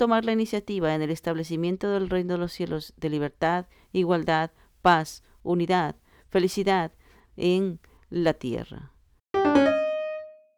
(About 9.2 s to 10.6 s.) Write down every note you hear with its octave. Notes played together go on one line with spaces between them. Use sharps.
G4
D4
C#4
D#5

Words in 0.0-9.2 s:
tomar la iniciativa en el establecimiento del reino de los cielos de libertad, igualdad, paz, unidad, felicidad en la tierra,